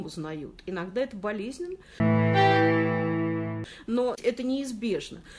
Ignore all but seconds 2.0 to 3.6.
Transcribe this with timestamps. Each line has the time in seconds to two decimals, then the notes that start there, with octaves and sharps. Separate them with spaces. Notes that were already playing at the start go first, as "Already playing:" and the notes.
Already playing: A2 E3
2.35 G4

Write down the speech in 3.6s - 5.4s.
но это неизбежно,